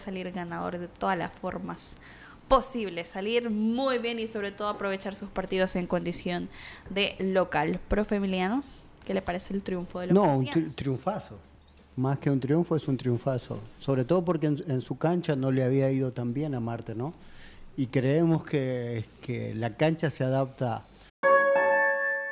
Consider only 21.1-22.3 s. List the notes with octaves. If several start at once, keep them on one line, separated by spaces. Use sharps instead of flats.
C#5
A5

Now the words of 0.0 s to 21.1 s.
salir ganador de todas las formas posibles, salir muy bien y sobre todo aprovechar sus partidos en condición de local. Profe Emiliano, ¿qué le parece el triunfo de los No, un triunfazo más que un triunfo es un triunfazo, sobre todo porque en, su cancha no le había ido tan bien a Marte, ¿no? Y creemos que, que, la cancha se adapta